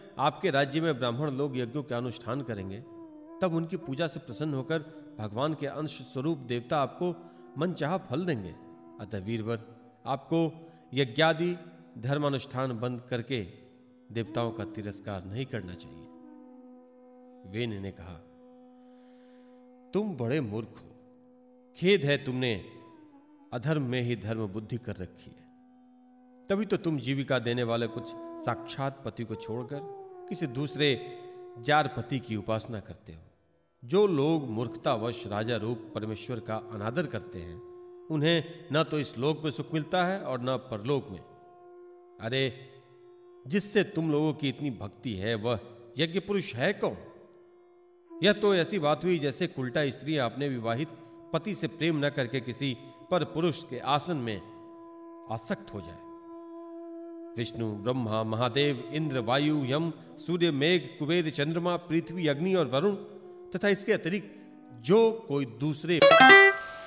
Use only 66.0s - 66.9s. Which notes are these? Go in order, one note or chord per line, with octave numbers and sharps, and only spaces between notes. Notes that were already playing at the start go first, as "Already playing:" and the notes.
C#5
E5
C4
G4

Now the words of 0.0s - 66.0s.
आपके राज्य में ब्राह्मण लोग यज्ञों का अनुष्ठान करेंगे, तब उनकी पूजा से प्रसन्न होकर भगवान के अंश स्वरूप देवता आपको मनचाहा फल देंगे। अतः वीरवर, आपको यज्ञादि धर्मानुष्ठान बंद करके देवताओं का तिरस्कार नहीं करना चाहिए। वेन ने कहा, तुम बड़े मूर्ख हो। खेद है तुमने अधर्म में ही धर्म बुद्धि कर रखी है। तभी तो तुम जीविका देने वाले कुछ साक्षात पति को छोड़कर किसी दूसरे जार पति की उपासना करते हो। जो लोग मूर्खतावश राजा रूप परमेश्वर का अनादर करते हैं उन्हें न तो इस लोक में सुख मिलता है और न परलोक में। अरे, जिससे तुम लोगों की इतनी भक्ति है, वह यज्ञ पुरुष है कौन? यह तो ऐसी बात हुई जैसे उल्टा स्त्री अपने विवाहित पति से प्रेम न करके किसी पर पुरुष के आसन में आसक्त हो जाए। विष्णु, ब्रह्मा, महादेव, इंद्र, वायु, यम, सूर्य, मेघ, कुबेर, चंद्रमा, पृथ्वी, अग्नि और वरुण तथा इसके अतिरिक्त जो कोई दूसरे